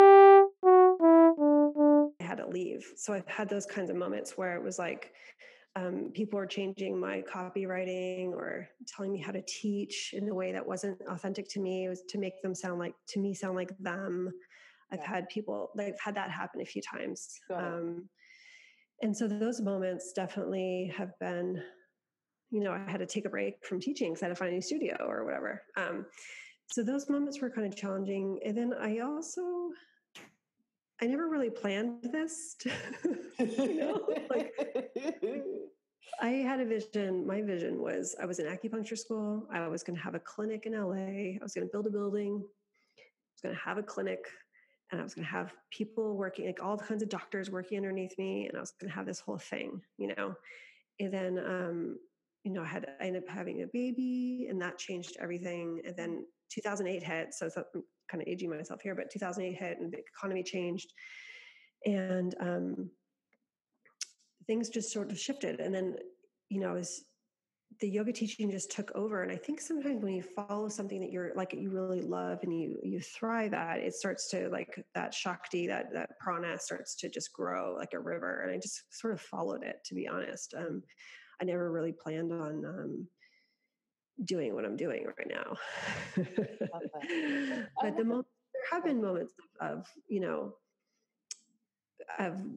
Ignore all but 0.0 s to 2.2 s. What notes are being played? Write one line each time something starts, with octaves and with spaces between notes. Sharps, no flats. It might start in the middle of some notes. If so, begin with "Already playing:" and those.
Already playing: G4
F#4
E4
D4
D4